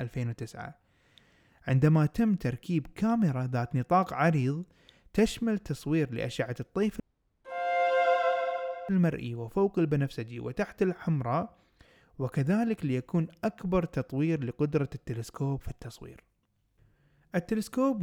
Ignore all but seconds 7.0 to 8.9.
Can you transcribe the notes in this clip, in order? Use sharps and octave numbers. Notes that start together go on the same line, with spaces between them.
C5 F5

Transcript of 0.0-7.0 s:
2009 عندما تم تركيب كاميرا ذات نطاق عريض تشمل تصوير لأشعة الطيف